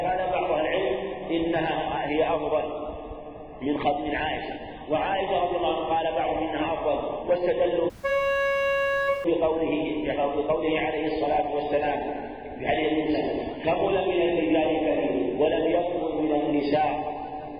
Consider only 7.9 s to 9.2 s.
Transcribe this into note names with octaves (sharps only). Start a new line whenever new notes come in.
C#5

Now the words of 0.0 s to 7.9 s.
قال بعض العلم إنها هي أفضل. من من عائشة. وعائشة رضي الله عنها قال بعضهم إنها أفضل واستدلوا